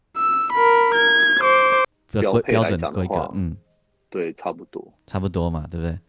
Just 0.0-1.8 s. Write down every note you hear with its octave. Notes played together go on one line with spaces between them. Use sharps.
E6
A#4 B5
G#6
C5 D6